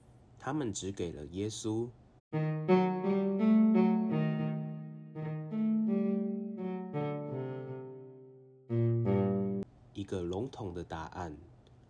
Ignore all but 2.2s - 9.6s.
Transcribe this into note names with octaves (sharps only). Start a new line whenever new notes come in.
D#3
F#3
G3
A3
F#3
D#3
D#3
A3
G3
F#3
D3
C3
A#2
G2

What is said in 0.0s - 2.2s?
他们只给了耶稣